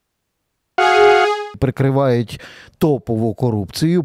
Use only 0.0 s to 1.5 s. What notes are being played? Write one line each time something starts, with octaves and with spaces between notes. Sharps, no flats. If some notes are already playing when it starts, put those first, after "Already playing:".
F#4 G#4 F5 F#5